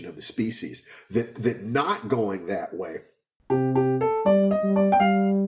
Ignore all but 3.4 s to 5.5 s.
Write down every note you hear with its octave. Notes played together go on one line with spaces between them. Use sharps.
C3 G4
G4
A4
G3 D5
D#5
G3
D5
G5
G3 F5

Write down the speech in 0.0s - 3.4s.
of the species. That, that not going that way